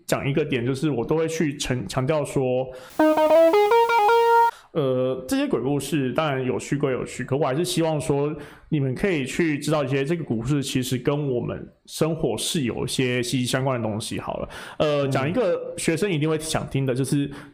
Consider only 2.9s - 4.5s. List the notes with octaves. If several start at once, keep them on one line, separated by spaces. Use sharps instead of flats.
D#4
D#4
D#4
E4
G#4
A#4
A#4
G#4
A#4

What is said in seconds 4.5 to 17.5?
呃，这些鬼故事当然有趣归有趣，可我还是希望说，你们可以去知道一些这个故事其实跟我们生活是有一些息息相关的东西。好了，呃，讲一个学生一定会想听的，就是